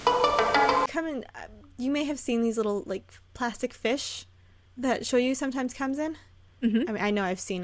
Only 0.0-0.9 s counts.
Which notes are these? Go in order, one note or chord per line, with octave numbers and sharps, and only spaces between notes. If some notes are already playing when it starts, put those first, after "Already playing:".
B4
D5
A3
C#4
C5